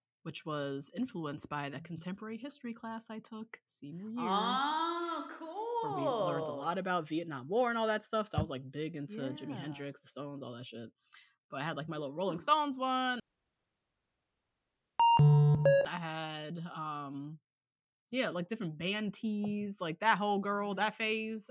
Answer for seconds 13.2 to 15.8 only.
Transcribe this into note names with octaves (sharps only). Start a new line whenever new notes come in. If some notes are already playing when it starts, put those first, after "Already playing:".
A#5
D3
C#5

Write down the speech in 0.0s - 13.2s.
which was influenced by that contemporary history class I took senior year. Oh, cool. Where we learned a lot about Vietnam War and all that stuff. So I was like big into Jimi Hendrix, the Stones, all that shit. But I had like my little Rolling. Stones one.